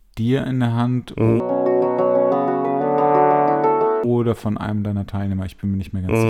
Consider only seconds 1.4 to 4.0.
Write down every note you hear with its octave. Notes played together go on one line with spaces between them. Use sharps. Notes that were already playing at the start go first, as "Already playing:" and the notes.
Already playing: B2 F#3
C#4
F#4
F#3
F#3
C#4
C#3 B3
F#4
B4
D3 B3
B3
F#4
A3
E4
A4
A3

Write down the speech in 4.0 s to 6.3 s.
oder von einem deiner Teilnehmer. Ich bin mir nicht mehr ganz Mhm.